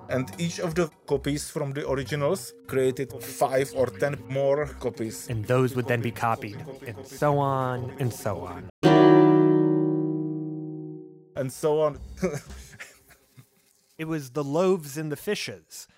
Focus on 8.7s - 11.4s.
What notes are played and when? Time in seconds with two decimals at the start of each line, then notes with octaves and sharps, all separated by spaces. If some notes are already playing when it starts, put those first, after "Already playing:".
8.83 D#3 F#3 E4 D5